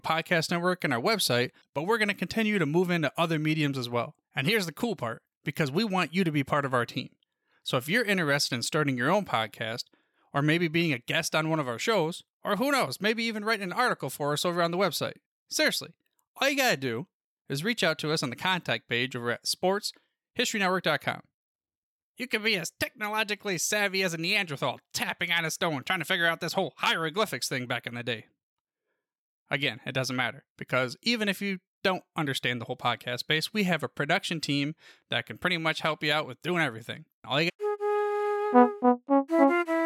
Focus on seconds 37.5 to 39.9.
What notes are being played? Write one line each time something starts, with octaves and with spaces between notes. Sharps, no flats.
G#4
G#4
B3
B3
C#4
E4
C#4
F4
E4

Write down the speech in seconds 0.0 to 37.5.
Podcast Network and our website, but we're going to continue to move into other mediums as well. And here's the cool part because we want you to be part of our team. So if you're interested in starting your own podcast, or maybe being a guest on one of our shows, or who knows, maybe even write an article for us over on the website. Seriously, all you gotta do is reach out to us on the contact page over at sportshistorynetwork.com. You can be as technologically savvy as a Neanderthal tapping on a stone trying to figure out this whole hieroglyphics thing back in the day. Again, it doesn't matter because even if you don't understand the whole podcast space, we have a production team that can pretty much help you out with doing everything. All you